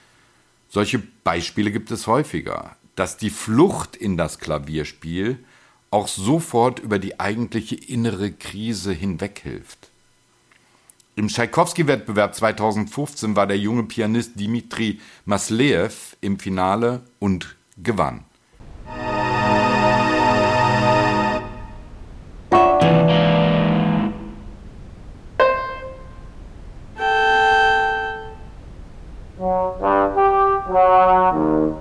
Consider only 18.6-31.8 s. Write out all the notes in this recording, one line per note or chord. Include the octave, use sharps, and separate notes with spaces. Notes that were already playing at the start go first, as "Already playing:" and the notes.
G#2 B2 D#5 A5 A#5 D#7
D4 F4 C#5 E5 F#5 C#6
D#2 C3 E3
G#2 A#3
C5
A4 G5
F#3
G2
G4
F#3
D#2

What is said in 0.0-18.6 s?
Solche Beispiele gibt es häufiger, dass die Flucht in das Klavierspiel auch sofort über die eigentliche innere Krise hinweghilft. Im Tschaikowski-Wettbewerb 2015 war der junge Pianist Dimitri Masleev im Finale und gewann.